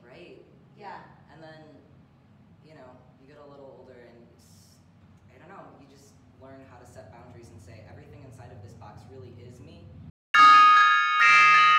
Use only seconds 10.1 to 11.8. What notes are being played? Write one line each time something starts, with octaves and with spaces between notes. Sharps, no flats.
D#6 F6 G#6 A6 C#7 F7
D#7
G#6
F6 A6 A#6 C7 D7 E7
A6 F#7